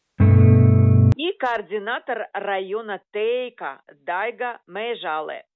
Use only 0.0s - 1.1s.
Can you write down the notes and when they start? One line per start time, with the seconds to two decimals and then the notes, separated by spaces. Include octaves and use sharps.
0.20 G2 B2 A3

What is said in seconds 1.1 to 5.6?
И координатор района Тейка Дайга Межале.